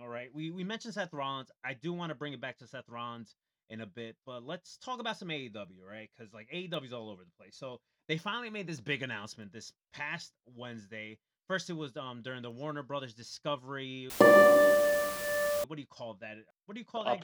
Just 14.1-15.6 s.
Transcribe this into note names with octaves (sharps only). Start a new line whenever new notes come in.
D5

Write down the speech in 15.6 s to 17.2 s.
What do you call that? What do you call that?